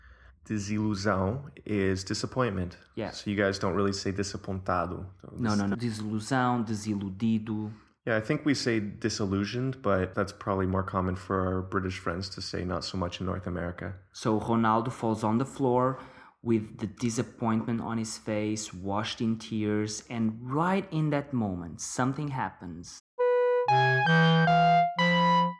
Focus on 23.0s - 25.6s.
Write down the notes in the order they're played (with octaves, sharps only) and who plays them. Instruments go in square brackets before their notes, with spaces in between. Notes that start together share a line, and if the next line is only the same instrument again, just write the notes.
[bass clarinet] B4
[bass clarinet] C3 [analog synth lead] G#5
[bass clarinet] E3 [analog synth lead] G6
[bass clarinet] E3 [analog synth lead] F5
[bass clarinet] F3 [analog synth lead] B5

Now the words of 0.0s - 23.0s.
desilusão is disappointment. Yeah. So you guys don't really say desapontado. No, no, no. Desilusão, desiludido. Yeah, I think we say disillusioned, but that's probably more common for our British friends to say, not so much in North America. So Ronaldo falls on the floor with the disappointment on his face, washed in tears, and right in that moment, something happens